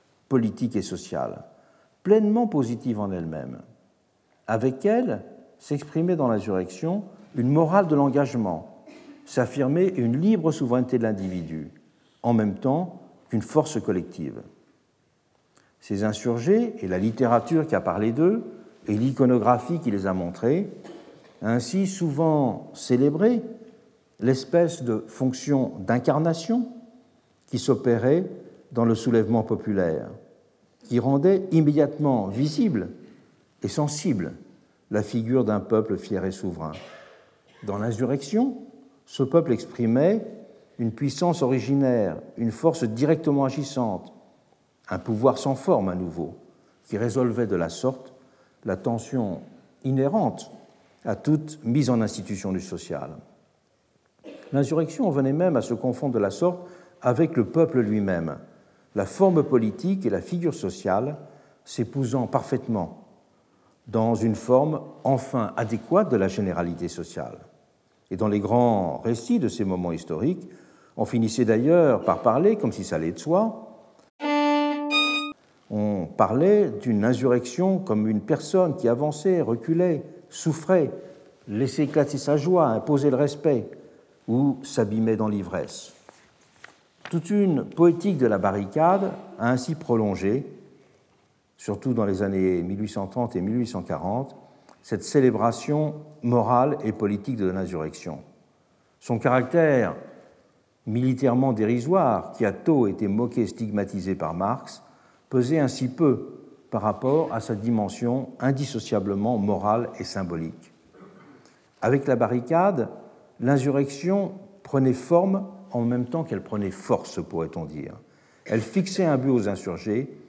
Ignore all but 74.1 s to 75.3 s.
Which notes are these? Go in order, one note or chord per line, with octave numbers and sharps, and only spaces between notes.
D4
D#6